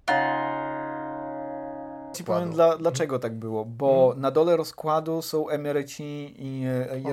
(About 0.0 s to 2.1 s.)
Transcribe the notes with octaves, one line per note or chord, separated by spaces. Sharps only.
C#3 D#4 F4 F#5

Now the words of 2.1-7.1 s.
ci powiem dla, dlaczego tak było, bo mm. na dole rozkładu są emeryci i, i okay.